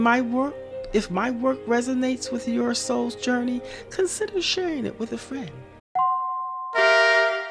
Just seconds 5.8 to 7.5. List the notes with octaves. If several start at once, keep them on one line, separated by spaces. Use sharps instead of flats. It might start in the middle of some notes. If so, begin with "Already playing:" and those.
F#5 C6
G4 A#4 E5 F5